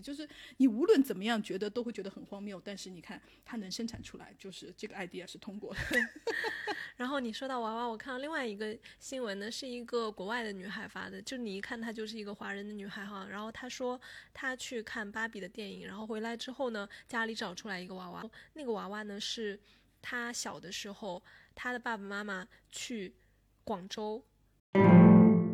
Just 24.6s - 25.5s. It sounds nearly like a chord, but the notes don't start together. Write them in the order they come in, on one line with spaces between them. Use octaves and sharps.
G3 A2 F3 A3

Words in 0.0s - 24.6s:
就是你无论怎么样觉得都会觉得很荒谬。但是你看它能生产出来，就是这个 idea 是通过的。然后你说到娃娃，我看到另外一个新闻呢，是一个国外的女孩发的，就你一看她就是一个华人的女孩哈。然后她说她去看芭比的电影，然后回来之后呢，家里找出来一个娃娃，那个娃娃呢。是他小的时候，他的爸爸妈妈去广州，